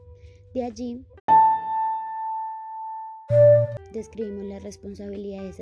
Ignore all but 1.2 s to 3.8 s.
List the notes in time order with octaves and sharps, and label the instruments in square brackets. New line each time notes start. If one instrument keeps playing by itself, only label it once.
[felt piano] A5
[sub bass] A#2 [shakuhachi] D5